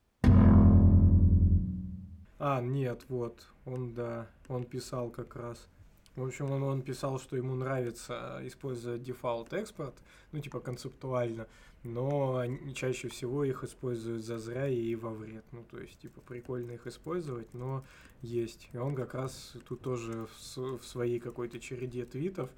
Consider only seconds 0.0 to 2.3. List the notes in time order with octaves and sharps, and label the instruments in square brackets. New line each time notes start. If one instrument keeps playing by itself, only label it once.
[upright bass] E1 F#2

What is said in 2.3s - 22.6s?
А, нет, вот, он, да, он писал как раз. В общем, он, он писал, что ему нравится использовать дефолт экспорт, ну, типа концептуально, но чаще всего их используют зазря и во вред. Ну, то есть, типа, прикольно их использовать, но есть. И он как раз тут тоже в, в своей какой-то череде твитов,